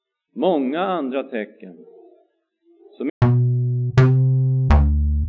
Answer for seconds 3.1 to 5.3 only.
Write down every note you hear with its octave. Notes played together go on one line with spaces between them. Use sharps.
B2
C3
D2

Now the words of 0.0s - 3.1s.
Många andra tecken som